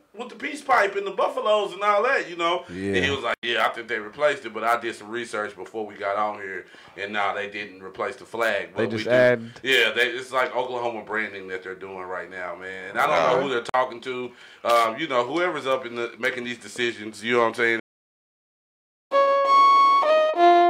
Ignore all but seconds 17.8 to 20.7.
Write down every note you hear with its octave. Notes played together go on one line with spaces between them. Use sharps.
C#5
C#6
D#5
F4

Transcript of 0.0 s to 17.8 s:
with the peace pipe and the buffaloes and all that, you know. Yeah. And he was like, "Yeah, I think they replaced it, but I did some research before we got on here, and now they didn't replace the flag. But They we just do- add- Yeah, they, it's like Oklahoma branding that they're doing right now, man. And I don't know who they're talking to. Um, you know, whoever's up in the making these decisions, you know what I'm saying,